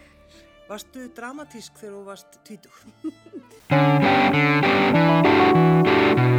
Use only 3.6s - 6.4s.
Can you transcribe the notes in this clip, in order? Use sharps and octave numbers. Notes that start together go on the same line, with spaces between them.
D3 C#4
G3 B3 D4 G4
D3
G3 B3 D4 G4
E3 D4
E4
A3 D4 F#4 G4
F#4
E3
A3 D4 G4
B2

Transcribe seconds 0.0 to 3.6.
Varstu dramatísk þegar þú varst tvítug?